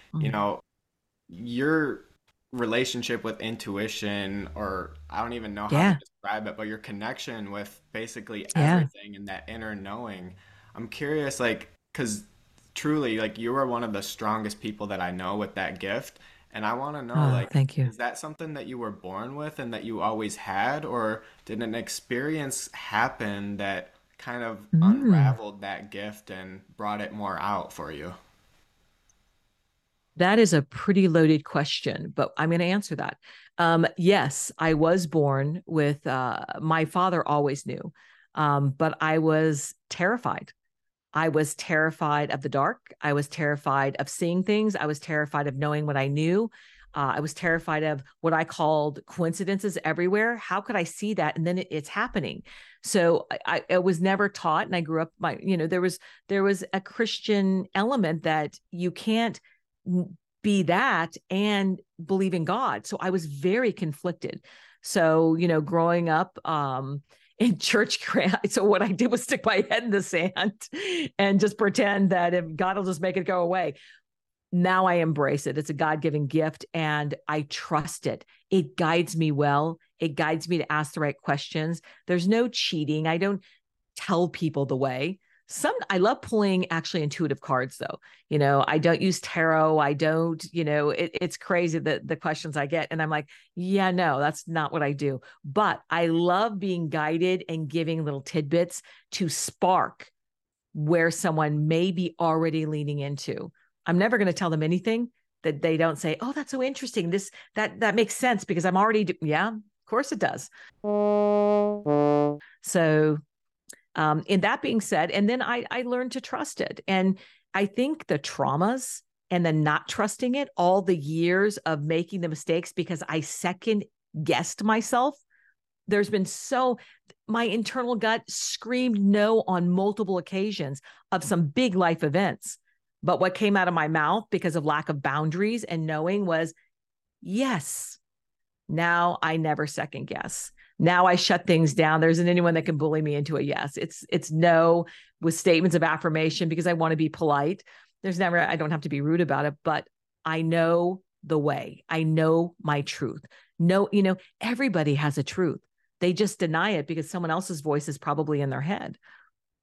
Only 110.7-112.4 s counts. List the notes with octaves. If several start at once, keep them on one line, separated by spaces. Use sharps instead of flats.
G#3
D3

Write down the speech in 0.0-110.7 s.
mm-hmm. you know, you're relationship with intuition or I don't even know how yeah. to describe it, but your connection with basically everything yeah. and that inner knowing. I'm curious, like, because truly, like, you are one of the strongest people that I know with that gift. And I want to know, oh, like, thank you. is that something that you were born with and that you always had, or did an experience happen that kind of mm. unraveled that gift and brought it more out for you? That is a pretty loaded question, but I'm going to answer that. Um, yes, I was born with, uh, my father always knew, um, but I was terrified. I was terrified of the dark. I was terrified of seeing things. I was terrified of knowing what I knew. Uh, I was terrified of what I called coincidences everywhere. How could I see that? And then it, it's happening. So I, I, was never taught, and I grew up. My, you know, there was there was a Christian element that you can't be that and believe in God. So I was very conflicted. So, you know, growing up um, in church, so what I did was stick my head in the sand and just pretend that if God will just make it go away. Now I embrace it. It's a God given gift and I trust it. It guides me well. It guides me to ask the right questions. There's no cheating. I don't tell people the way some i love pulling actually intuitive cards though. You know i don't use tarot. I don't you know it, it's crazy that the questions i get and i'm like yeah no that's not what i do. But i love being guided and giving little tidbits to spark where someone may be already leaning into. I'm never going to tell them anything that they don't say oh that's so interesting. This that that makes sense because i'm already do-. yeah of course it does.